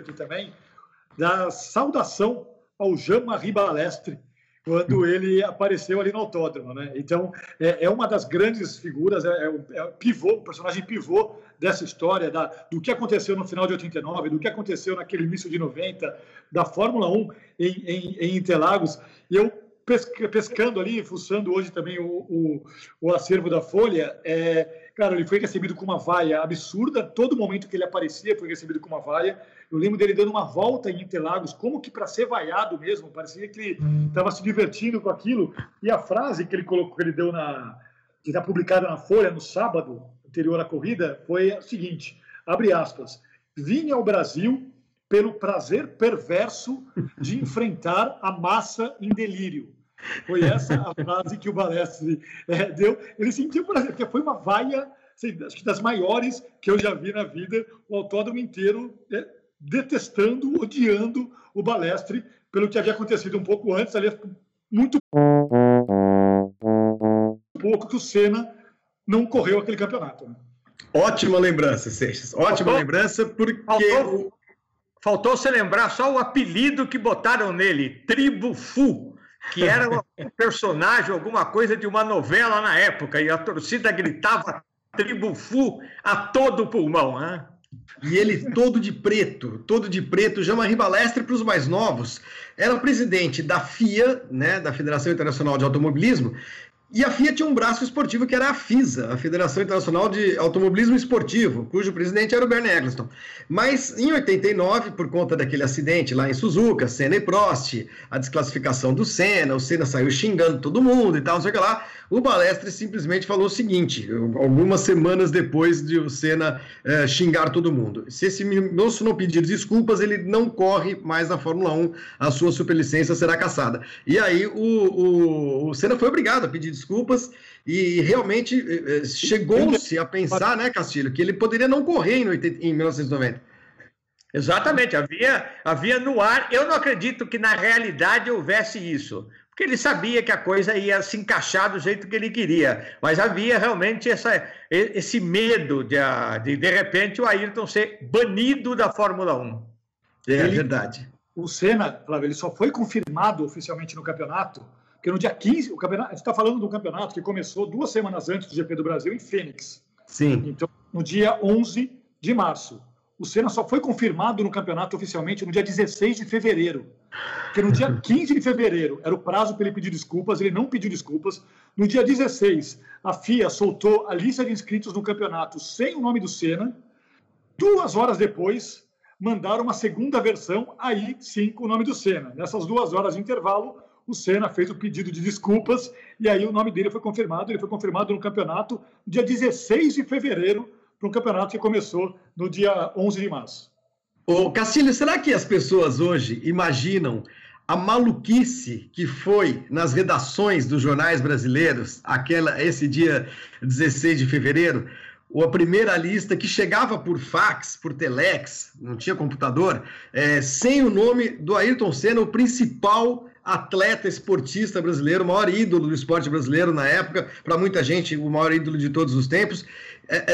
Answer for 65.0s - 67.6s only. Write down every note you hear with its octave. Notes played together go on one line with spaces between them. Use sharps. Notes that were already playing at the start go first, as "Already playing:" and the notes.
D3
B2
G2
A2
A2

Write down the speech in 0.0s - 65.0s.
aqui também, da saudação ao Jean-Marie Balestre, quando ele apareceu ali no autódromo, né? Então é, é uma das grandes figuras, é, é, o, é, pivô, o personagem pivô dessa história da, do que aconteceu no final de 89, do que aconteceu naquele início de 90, da Fórmula 1 em, em, em Interlagos. E eu pescando ali, fuçando hoje também o, o, o acervo da Folha, é, Cara, ele foi recebido com uma vaia absurda. Todo momento que ele aparecia foi recebido com uma vaia. Eu lembro dele dando uma volta em Interlagos, como que para ser vaiado mesmo. Parecia que ele estava se divertindo com aquilo. E a frase que ele colocou, que ele deu na que está publicada na Folha no sábado anterior à corrida, foi a seguinte: abre aspas. Vim ao Brasil pelo prazer perverso de enfrentar a massa em delírio. Foi essa a frase que o Balestre é, deu. Ele sentiu prazer, porque foi uma vaia, assim, acho que das maiores que eu já vi na vida, o autódromo inteiro é, detestando, odiando o Balestre pelo que havia acontecido um pouco antes, aliás, muito